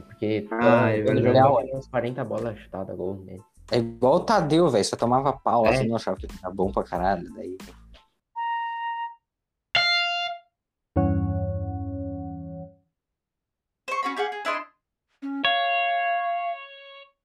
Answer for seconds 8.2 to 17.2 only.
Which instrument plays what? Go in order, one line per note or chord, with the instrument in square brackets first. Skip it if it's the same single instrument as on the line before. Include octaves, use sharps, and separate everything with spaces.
[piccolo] A#5
[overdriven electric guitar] F5
[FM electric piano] E2 G2 E3 C#4 C#5 F#5
[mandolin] C5 C#6
C#4 F#4 B5
G4 G#4 F5 F#5
G#4
D4 E4 D#5 C6
[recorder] C#4
[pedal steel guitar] C#5 [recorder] F5